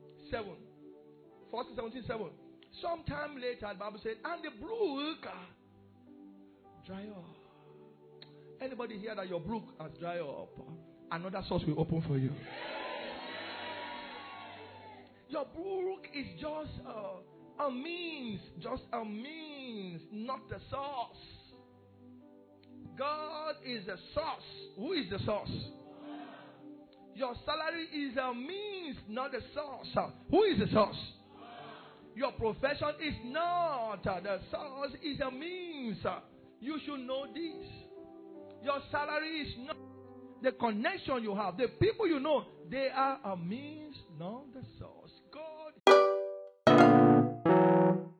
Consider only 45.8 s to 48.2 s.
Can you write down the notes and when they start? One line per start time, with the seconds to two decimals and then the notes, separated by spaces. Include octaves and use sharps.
45.87 G4 B4 D5
46.67 A#2 D3 B3 D#5 E5
46.78 F4 F5
47.46 E3 F#3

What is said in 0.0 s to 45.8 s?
7. First Kings 17, 7. Sometime later, the Bible said, and the brook ah, dry up. Anybody here that your brook has dry up? Another source will open for you. Your brook is just a, a means, just a means, not the source. God is the source. Who is the source? Your salary is a means, not the source. Who is the source? Your profession is not the source, is a means. You should know this. Your salary is not the connection you have, the people you know, they are a means, not the source. God